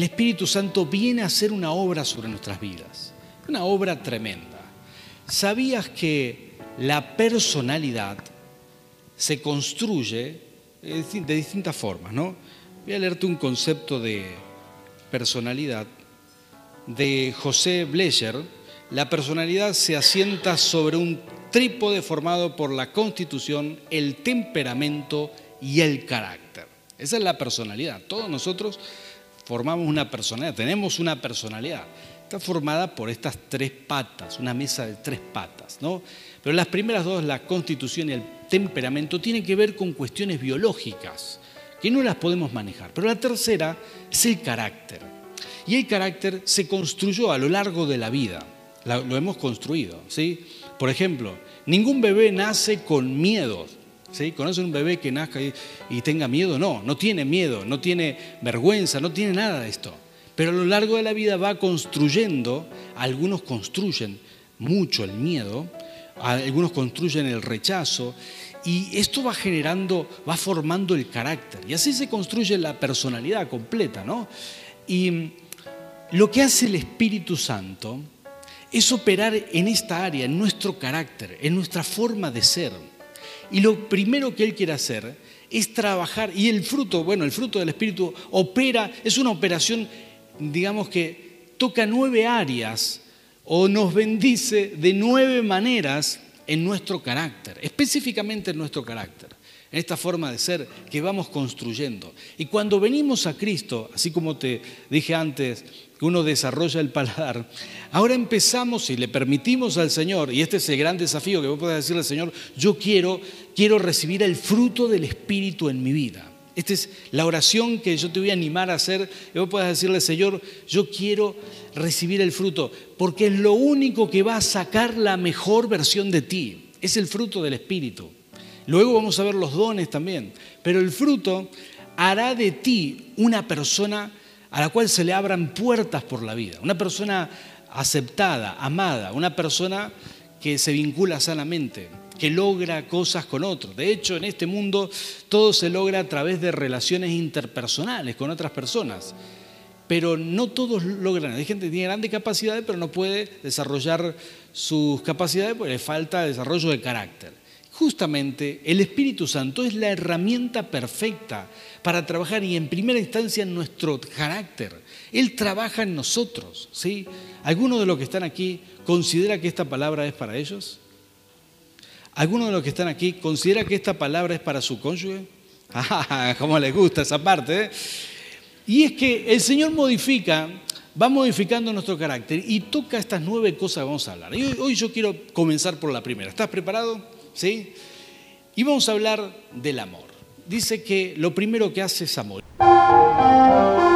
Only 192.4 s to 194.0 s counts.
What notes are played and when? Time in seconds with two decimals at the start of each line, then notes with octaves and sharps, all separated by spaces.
192.60 F4 G5
192.89 D#3 G#5
193.18 C4 G5
193.48 G3 F5
193.77 F4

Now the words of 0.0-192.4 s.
Espíritu Santo viene a hacer una obra sobre nuestras vidas, una obra tremenda. ¿Sabías que la personalidad se construye de distintas formas, ¿no? Voy a leerte un concepto de personalidad de José Blecher, la personalidad se asienta sobre un trípode formado por la constitución, el temperamento y el carácter. Esa es la personalidad. Todos nosotros formamos una personalidad, tenemos una personalidad. Está formada por estas tres patas, una mesa de tres patas, ¿no? Pero las primeras dos, la constitución y el temperamento, tienen que ver con cuestiones biológicas, que no las podemos manejar. Pero la tercera es el carácter. Y el carácter se construyó a lo largo de la vida lo hemos construido. ¿sí? Por ejemplo, ningún bebé nace con miedo. ¿sí? ¿Conocen un bebé que nazca y, tenga miedo? No, no tiene miedo, no tiene vergüenza, no tiene nada de esto. Pero a lo largo de la vida va construyendo, algunos construyen mucho el miedo, algunos construyen el rechazo, y esto va generando, va formando el carácter. Y así se construye la personalidad completa, ¿no? Y lo que hace el Espíritu Santo es operar en esta área, en nuestro carácter, en nuestra forma de ser. Y lo primero que Él quiere hacer es trabajar, y el fruto, bueno, el fruto del Espíritu opera, es una operación, digamos que toca nueve áreas o nos bendice de nueve maneras en nuestro carácter, específicamente en nuestro carácter, en esta forma de ser que vamos construyendo. Y cuando venimos a Cristo, así como te dije antes, uno desarrolla el paladar. Ahora empezamos y le permitimos al Señor, y este es el gran desafío que vos podés decirle al Señor, yo quiero, quiero recibir el fruto del Espíritu en mi vida. Esta es la oración que yo te voy a animar a hacer. Y vos podés decirle, Señor, yo quiero recibir el fruto, porque es lo único que va a sacar la mejor versión de ti. Es el fruto del Espíritu. Luego vamos a ver los dones también. Pero el fruto hará de ti una persona a la cual se le abran puertas por la vida. Una persona aceptada, amada, una persona que se vincula sanamente, que logra cosas con otros. De hecho, en este mundo todo se logra a través de relaciones interpersonales con otras personas. Pero no todos logran. Hay gente que tiene grandes capacidades, pero no puede desarrollar sus capacidades porque le falta desarrollo de carácter. Justamente el Espíritu Santo es la herramienta perfecta para trabajar y en primera instancia en nuestro carácter. Él trabaja en nosotros. ¿sí? ¿Alguno de los que están aquí considera que esta palabra es para ellos? ¿Alguno de los que están aquí considera que esta palabra es para su cónyuge? ¡Ah, cómo les gusta esa parte! ¿eh? Y es que el Señor modifica, va modificando nuestro carácter y toca estas nueve cosas que vamos a hablar. Y hoy yo quiero comenzar por la primera. ¿Estás preparado? ¿Sí? Y vamos a hablar del amor. Dice que lo primero que hace es amor,